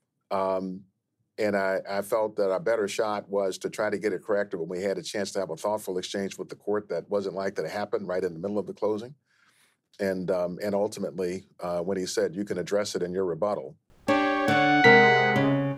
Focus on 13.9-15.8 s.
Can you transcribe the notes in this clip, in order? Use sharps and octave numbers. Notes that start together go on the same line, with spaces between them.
D4 G4 C#5
D3 D4 F#5
C3 G#3 G4 A#4 B6
C#3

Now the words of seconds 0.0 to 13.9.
um, and I, I, felt that our better shot was to try to get it corrected when we had a chance to have a thoughtful exchange with the court that wasn't likely to happened right in the middle of the closing. And um, and ultimately, uh, when he said you can address it in your rebuttal,